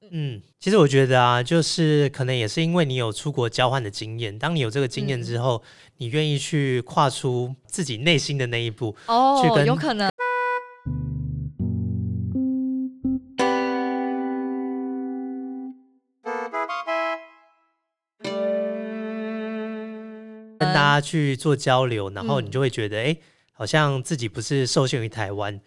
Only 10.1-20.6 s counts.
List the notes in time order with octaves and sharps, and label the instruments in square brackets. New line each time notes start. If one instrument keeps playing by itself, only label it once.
[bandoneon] B4
[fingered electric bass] D2 B2
F#2 A#2
C4
F1 C4
[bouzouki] B3 G4 [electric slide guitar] C4 D5 F#5
[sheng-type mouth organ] A#3 B3 A4
E4 G#4 B4
F5 C6 C#6 D#6
E4 E5 G#5 C6
[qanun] G3 D5 [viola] A3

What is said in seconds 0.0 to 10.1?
嗯，其实我觉得啊，就是可能也是因为你有出国交换的经验，当你有这个经验之后，你愿意去跨出自己内心的那一步，哦去跟有可能。